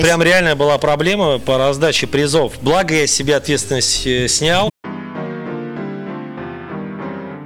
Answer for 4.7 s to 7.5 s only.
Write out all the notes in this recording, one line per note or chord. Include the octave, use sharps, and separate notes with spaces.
G2 E3 G#3 B3
D#3 F#3 A#3 D#4 F#4
D3 F3 A#3
D3 G3 C4 E4
D3 F3 A3 C4
E2 C3 F3
G2 D#3 G3 B3 E4
F#2 C#3 E3 G3 C4
D3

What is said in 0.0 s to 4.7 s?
прям реально была проблема по раздаче призов. Благо я себе ответственность э, снял.